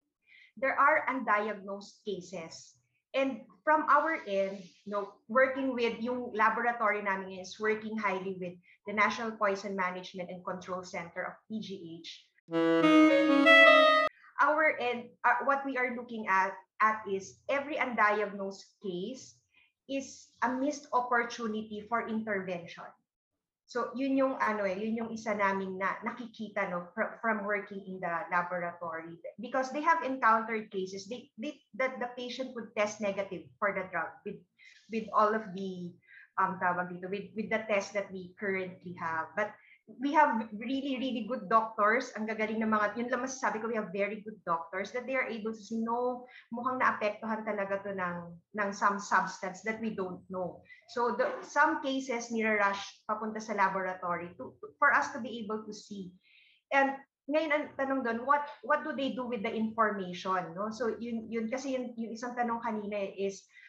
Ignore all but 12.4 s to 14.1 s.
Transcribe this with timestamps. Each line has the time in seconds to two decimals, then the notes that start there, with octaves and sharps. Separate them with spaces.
12.51 E3
12.82 D#4
13.10 C#5
13.28 C#4
13.45 E5
13.66 D#5